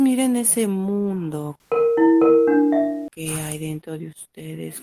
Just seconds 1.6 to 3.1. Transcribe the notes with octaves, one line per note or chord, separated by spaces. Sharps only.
A#4
E4
A#4
D4
E5